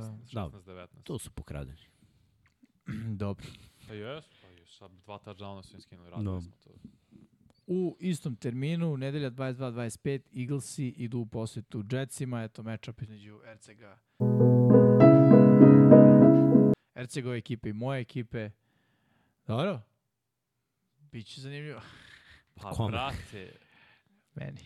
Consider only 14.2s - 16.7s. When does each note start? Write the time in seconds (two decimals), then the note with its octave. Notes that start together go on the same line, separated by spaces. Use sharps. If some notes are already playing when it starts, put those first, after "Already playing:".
Already playing: B2 G#3 B3
14.40 B2
14.70 G#3 B3
15.00 C#3 E4 E5
15.31 G#3 B3
15.61 C#3 D#4 D#5
15.91 G#3 B3 D#4 D#5
16.21 C#3 E4 E5
16.51 G#3 B3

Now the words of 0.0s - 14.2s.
16, 16-19. to su pokradeni. Dobro. Pa jes, pa jes, sad dva touchdowna su im skinuli, radili Da. smo to. U istom terminu, nedelja 22-25, Eaglesi idu u posjetu Jetsima, eto matchup između Ercega,